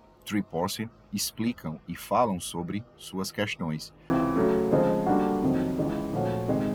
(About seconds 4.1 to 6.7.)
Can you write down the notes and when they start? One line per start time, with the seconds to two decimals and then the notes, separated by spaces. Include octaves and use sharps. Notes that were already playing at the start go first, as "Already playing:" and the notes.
Already playing: C#2 C3 E3
4.36 C#3 F#3 A3
4.71 C#3 F3 G#3 C4
5.06 D3 G3 A#3 D4 F#4
5.42 F2 C3 D#3 F#3
5.77 C#2 C#3 E3 G#3 B3
6.12 A#2 F3 A3 C#4 F#4
6.48 C3 D#3 G#3